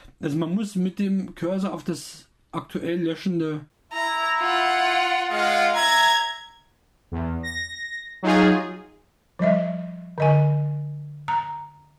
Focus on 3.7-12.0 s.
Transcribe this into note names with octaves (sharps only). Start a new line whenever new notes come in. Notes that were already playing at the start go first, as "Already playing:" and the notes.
E4 A#5
F4 F#5
G#3 F4 F#5
E5 A#5 G#6
E2
A#6
F#3 D#4 F4 G#4
F3 G3 D#5 E5
D3 D#5 G#5
A#5